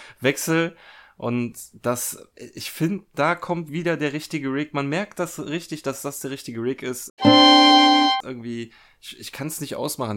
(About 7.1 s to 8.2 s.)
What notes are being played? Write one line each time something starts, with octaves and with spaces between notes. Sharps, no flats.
C4 D4 G5 C6